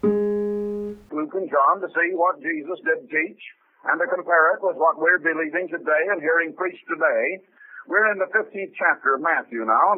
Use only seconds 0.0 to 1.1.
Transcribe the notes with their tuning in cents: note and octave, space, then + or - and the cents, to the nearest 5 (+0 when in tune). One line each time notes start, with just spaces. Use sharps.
G#3 -10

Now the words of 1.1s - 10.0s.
Luke, and John to see what Jesus did teach, and to compare it with what we're believing today and hearing preached today. We're in the 15th chapter of Matthew now,